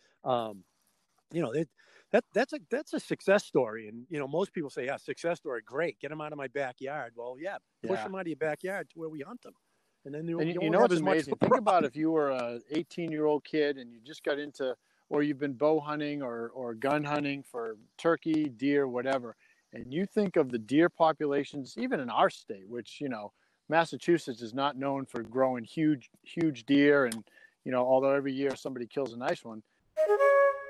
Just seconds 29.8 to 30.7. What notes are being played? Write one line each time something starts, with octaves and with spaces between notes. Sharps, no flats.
D#5
G#4
C#5